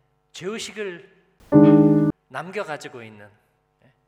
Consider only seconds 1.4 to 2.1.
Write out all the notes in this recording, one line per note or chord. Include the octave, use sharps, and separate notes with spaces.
D#3 G#3 D4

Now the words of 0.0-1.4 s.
죄의식을